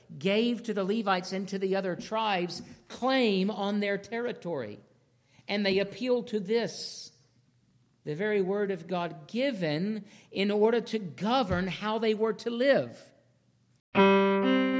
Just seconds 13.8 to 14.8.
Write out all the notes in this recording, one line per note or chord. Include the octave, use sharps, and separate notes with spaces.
G3
C4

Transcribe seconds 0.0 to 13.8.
gave to the Levites and to the other tribes claim on their territory and they appeal to this, the very word of God given in order to govern how they were to live.